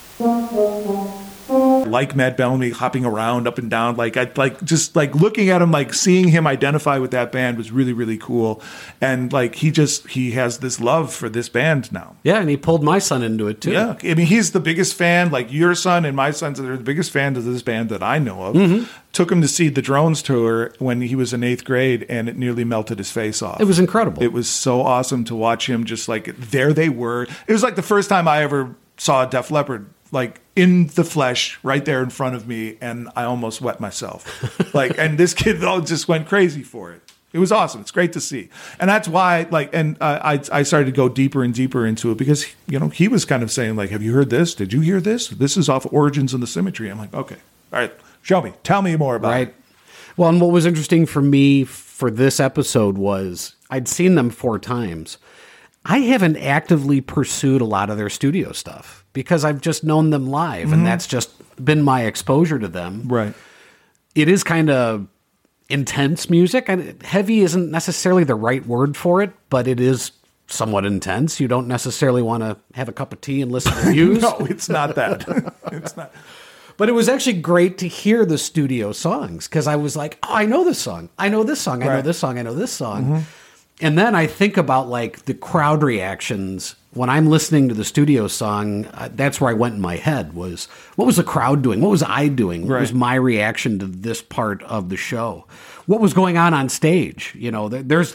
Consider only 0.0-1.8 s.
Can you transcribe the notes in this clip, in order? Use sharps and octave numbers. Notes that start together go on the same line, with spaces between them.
A#3
G#3
G3
C4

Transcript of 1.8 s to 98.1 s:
like Matt Bellamy, hopping around up and down. Like I like just like looking at him, like seeing him identify with that band was really really cool. And like he just he has this love for this band now. Yeah, and he pulled my son into it too. Yeah, I mean, he's the biggest fan. Like your son and my sons are the biggest fans of this band that I know of. Mm-hmm. Took him to see the Drones tour when he was in eighth grade, and it nearly melted his face off. It was incredible. It was so awesome to watch him. Just like there they were. It was like the first time I ever saw a Def Leppard Like in the flesh, right there in front of me, and I almost wet myself. like, and this kid all just went crazy for it. It was awesome. It's great to see, and that's why, like, and uh, I I started to go deeper and deeper into it because you know he was kind of saying like, "Have you heard this? Did you hear this? This is off Origins and the Symmetry." I'm like, "Okay, all right, show me, tell me more about it. right? it." Well, and what was interesting for me for this episode was I'd seen them four times. I haven't actively pursued a lot of their studio stuff because I've just known them live, and mm-hmm. that's just been my exposure to them. Right. It is kind of intense music, and heavy isn't necessarily the right word for it, but it is somewhat intense. You don't necessarily want to have a cup of tea and listen to Muse. No, it's not that. it's not. But it was actually great to hear the studio songs because I was like, oh, I know this song. I know this song. I know this song. I know this song. And then I think about like the crowd reactions when I'm listening to the studio song. Uh, that's where I went in my head was what was the crowd doing? What was I doing? What was my reaction to this part of the show? What was going on on stage? You know, there- there's